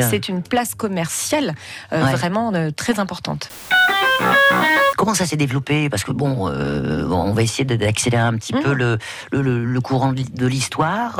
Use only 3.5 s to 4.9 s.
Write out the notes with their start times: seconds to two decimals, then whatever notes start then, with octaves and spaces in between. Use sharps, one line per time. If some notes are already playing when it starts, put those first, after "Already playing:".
3.72 F#5
3.89 G4
4.03 C5
4.20 B1
4.32 C#5
4.51 B1
4.62 D#4
4.77 C#5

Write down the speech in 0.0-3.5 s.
C'est une place commerciale vraiment très importante.